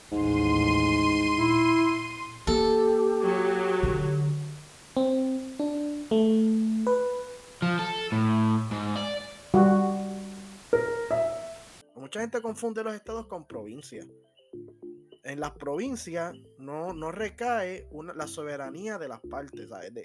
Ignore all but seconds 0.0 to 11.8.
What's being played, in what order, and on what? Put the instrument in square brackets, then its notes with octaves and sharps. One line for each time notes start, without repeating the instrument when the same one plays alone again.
[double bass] A1 D#2 [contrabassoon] G#2 [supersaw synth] C6 D#7
[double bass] A#2 [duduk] E4
[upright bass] A#3 [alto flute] G4 [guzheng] A4
[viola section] F#3
[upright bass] D3
[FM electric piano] C4
D4
A3
B4
[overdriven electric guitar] F3
A4
A2
G#2
D5
[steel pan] G3 F#4
[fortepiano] A#4
E5